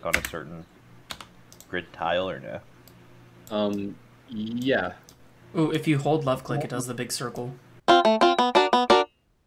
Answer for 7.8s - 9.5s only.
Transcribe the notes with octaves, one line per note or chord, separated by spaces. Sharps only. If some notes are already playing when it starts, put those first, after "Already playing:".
C4 F4
A3
C4 F4
B3
D4 F#4 A#4 D5
B3
D4 F#4 A#4 D5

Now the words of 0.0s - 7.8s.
on a certain grid tile or no? Um, yeah. Ooh, if you hold left click, it does the big circle.